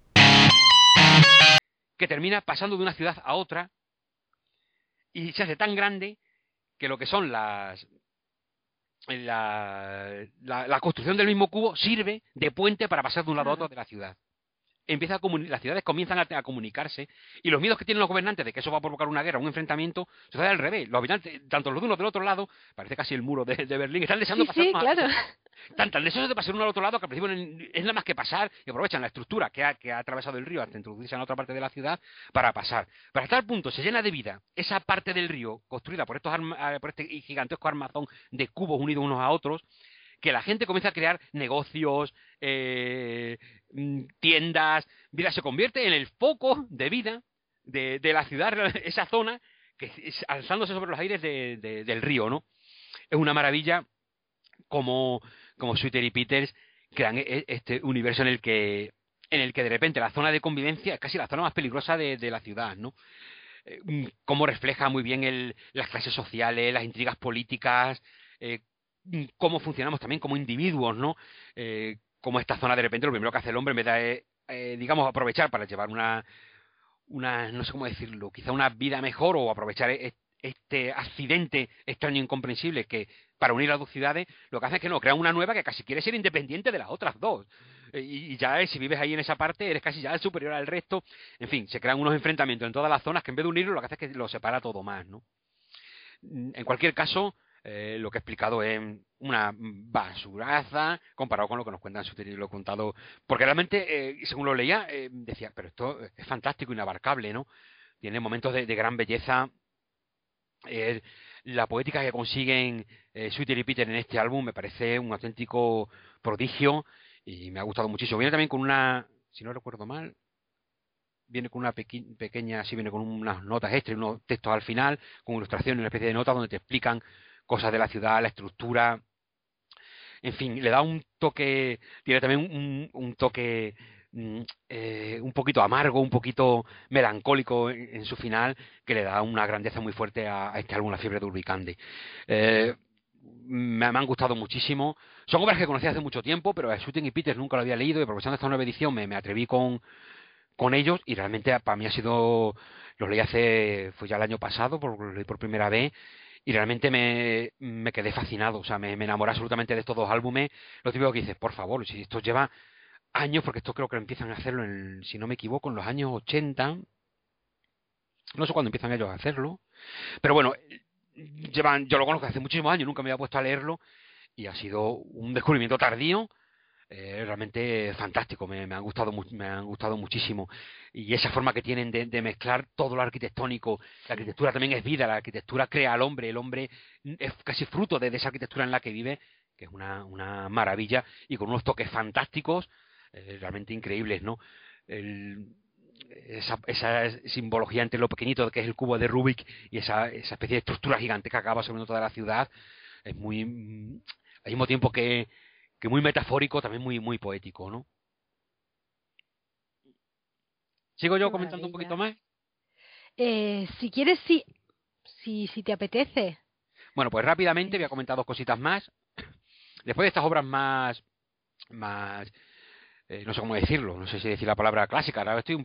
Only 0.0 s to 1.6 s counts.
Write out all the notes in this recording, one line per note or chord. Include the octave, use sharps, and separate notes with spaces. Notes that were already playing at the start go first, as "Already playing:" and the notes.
G#2 C#3
C6
B5
F#2 D#3
C#5
D#5 G5